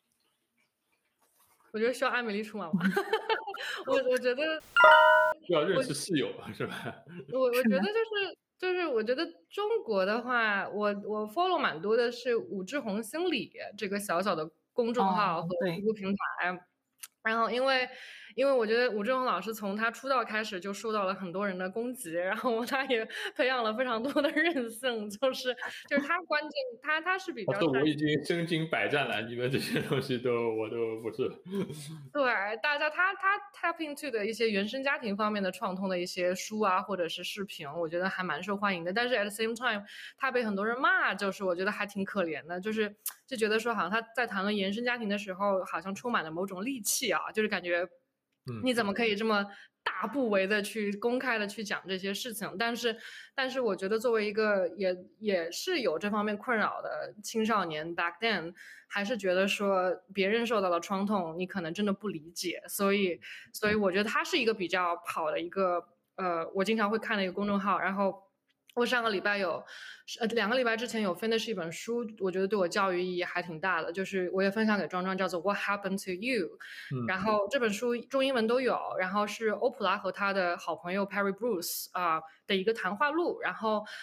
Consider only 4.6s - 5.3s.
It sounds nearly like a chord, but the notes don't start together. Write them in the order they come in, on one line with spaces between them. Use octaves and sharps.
F6 B5 D#5 A#5 F#6